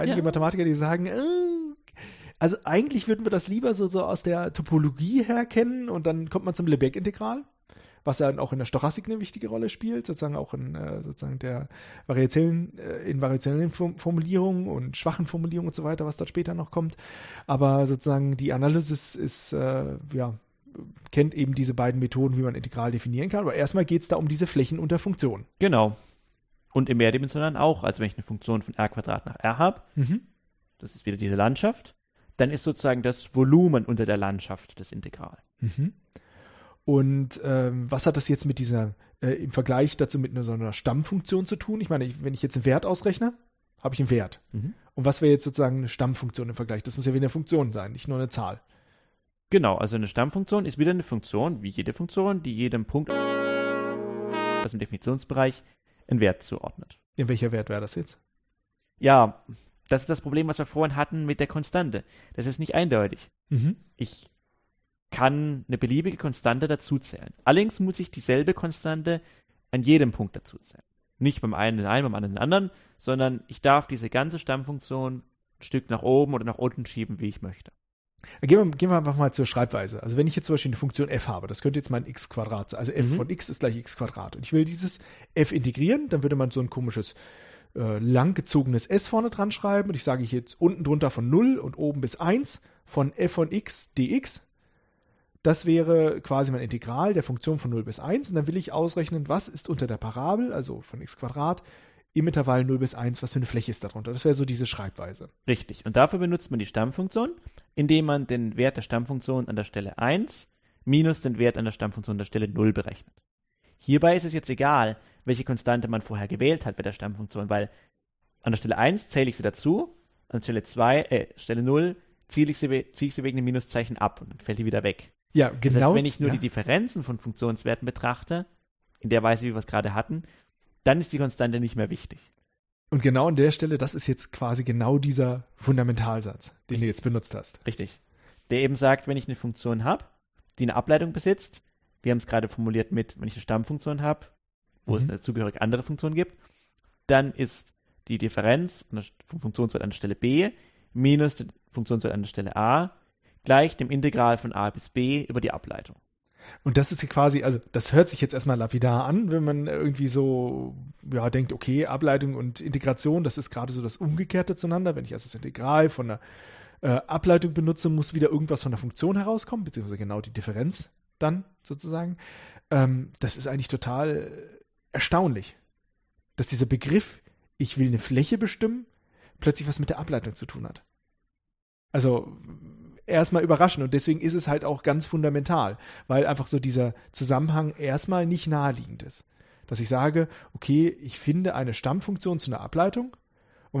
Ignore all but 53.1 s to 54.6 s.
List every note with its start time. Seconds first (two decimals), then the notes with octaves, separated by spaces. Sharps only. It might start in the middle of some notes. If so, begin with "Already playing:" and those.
Already playing: A#2 G#3 C#4
54.31 D#4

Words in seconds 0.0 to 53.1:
einige ja. Mathematiker, die sagen, äh, also eigentlich würden wir das lieber so, so aus der Topologie her kennen und dann kommt man zum Lebesgue-Integral, was ja auch in der Stochastik eine wichtige Rolle spielt, sozusagen auch in äh, sozusagen der variationellen, äh, in variationellen Formulierungen und schwachen Formulierungen und so weiter, was dort später noch kommt. Aber sozusagen die Analysis ist, äh, ja, kennt eben diese beiden Methoden, wie man Integral definieren kann. Aber erstmal geht es da um diese Flächen unter Funktionen. Genau. Und im Mehrdimensionalen auch. Also wenn ich eine Funktion von r Quadrat nach r habe, mhm. das ist wieder diese Landschaft, dann ist sozusagen das Volumen unter der Landschaft das Integral. Mhm. Und ähm, was hat das jetzt mit dieser, äh, im Vergleich dazu mit einer, so einer Stammfunktion zu tun? Ich meine, ich, wenn ich jetzt einen Wert ausrechne, habe ich einen Wert. Mhm. Und was wäre jetzt sozusagen eine Stammfunktion im Vergleich? Das muss ja wieder eine Funktion sein, nicht nur eine Zahl. Genau, also eine Stammfunktion ist wieder eine Funktion, wie jede Funktion, die jedem Punkt